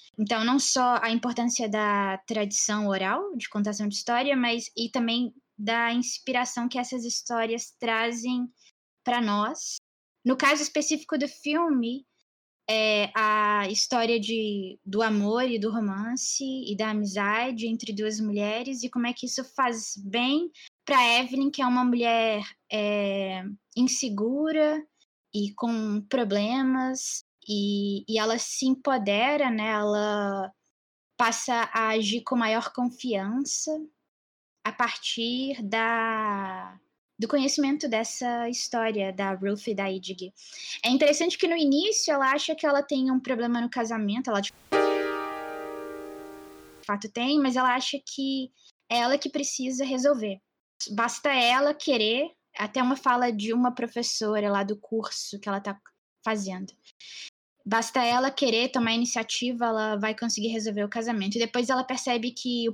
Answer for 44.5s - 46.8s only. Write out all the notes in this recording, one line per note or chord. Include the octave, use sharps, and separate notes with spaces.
D#4 G4 G#4 A#4 D5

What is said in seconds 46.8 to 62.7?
fato tem, mas ela acha que é ela que precisa resolver. Basta ela querer, até uma fala de uma professora lá do curso que ela está fazendo. Basta ela querer tomar iniciativa, ela vai conseguir resolver o casamento. E depois ela percebe que o